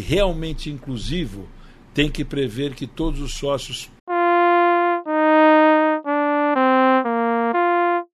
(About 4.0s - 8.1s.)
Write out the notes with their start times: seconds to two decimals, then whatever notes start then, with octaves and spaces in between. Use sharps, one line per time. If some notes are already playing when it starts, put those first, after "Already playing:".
4.10 F4
5.08 D#4
6.07 D4
6.56 C4
7.05 A#3
7.54 F4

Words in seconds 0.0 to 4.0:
realmente inclusivo tem que prever que todos os sócios